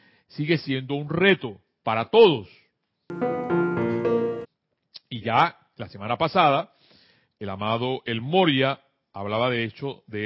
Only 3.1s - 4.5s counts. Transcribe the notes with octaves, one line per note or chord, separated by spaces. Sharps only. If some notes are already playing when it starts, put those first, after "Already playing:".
Already playing: F3
B3
F3
A#2
A#3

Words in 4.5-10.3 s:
Y ya la semana pasada, el amado El Moria hablaba de hecho de